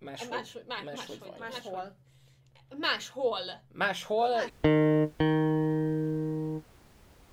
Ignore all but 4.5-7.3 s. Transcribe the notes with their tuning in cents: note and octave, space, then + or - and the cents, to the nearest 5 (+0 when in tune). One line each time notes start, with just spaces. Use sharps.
D#3 -25
D#3 +5